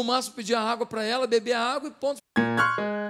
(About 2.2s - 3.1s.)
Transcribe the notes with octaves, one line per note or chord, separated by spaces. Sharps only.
A#2 G#6
C6 C#6 F6 F#6 G#6
G#3